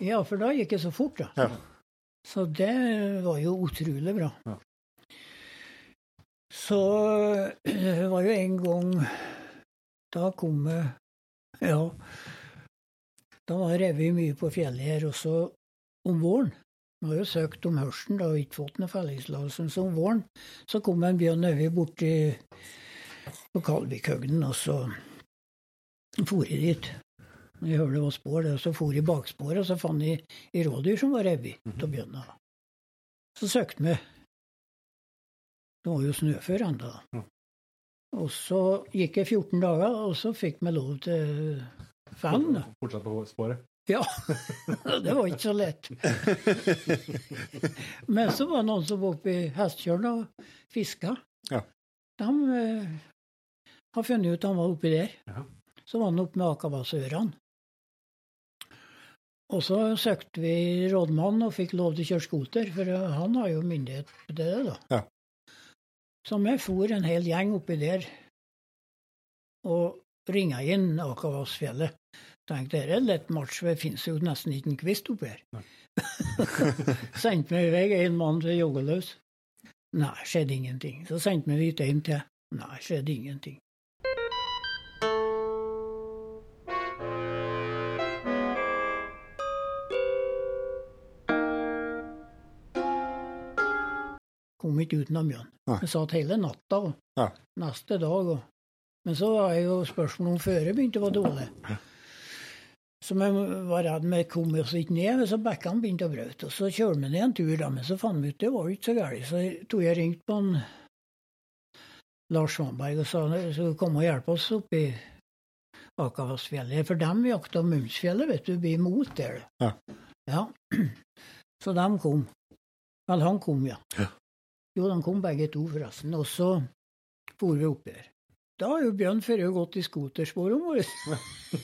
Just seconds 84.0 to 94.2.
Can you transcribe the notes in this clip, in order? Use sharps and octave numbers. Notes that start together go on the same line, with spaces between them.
C5
A#4
B5
B5
G6
A3
C3 A#3 F4 F#4
F2 A#2
E4 F4 G4 C5 E5
C#3 E3 F#3 G#3 B3
C2 C3 G#3 E4 C5 D6
C#5 D#6
G4 B4 C5
A#3 D#4 G5
C4 C#4 F4 E5 G#5
C#4 D4 G4 G#4 F6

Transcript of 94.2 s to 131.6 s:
Kom ikke utenom bjørn. Vi satt hele natta og Ja. neste dag. Og, men så var jo spørsmålet om føret begynte å være dårlig. Så vi var redd vi kom oss ikke ned, så bekkene begynte å brøte. Og så kjørte vi ned en tur, da, men så fant vi ut det var ikke så galt. Så jeg jeg ringte på en Lars Svanberg og sa han skulle komme og hjelpe oss opp i Akavassfjellet. For dem jakta Mumsfjellet, vet du, blir imot der. Ja. ja. Så de kom. Vel, han kom, ja. Ja. Jo, de kom begge to, forresten. Og så for vi opp der. Da har jo Bjørn før gått i skotersporene våre.